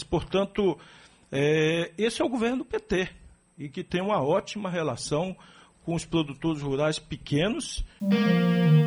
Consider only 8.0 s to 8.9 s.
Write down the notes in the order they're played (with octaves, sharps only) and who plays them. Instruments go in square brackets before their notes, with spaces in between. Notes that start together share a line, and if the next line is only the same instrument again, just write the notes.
[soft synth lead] G3
[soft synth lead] G#3 [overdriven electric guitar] A#3
[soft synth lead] F3
F3
F3
D#3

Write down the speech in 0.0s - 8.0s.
Portanto, é, esse é o governo do PT e que tem uma ótima relação com os produtores rurais pequenos,